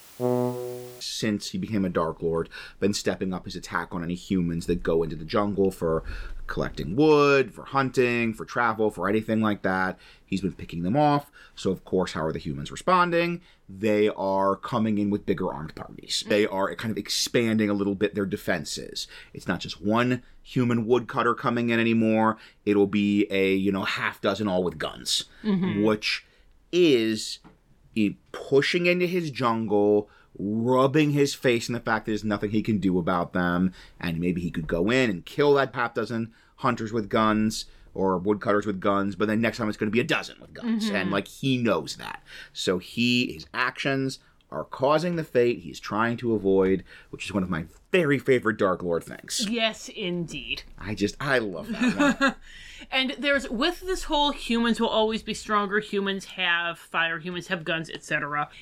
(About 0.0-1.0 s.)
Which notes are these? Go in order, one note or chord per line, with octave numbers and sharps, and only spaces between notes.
B2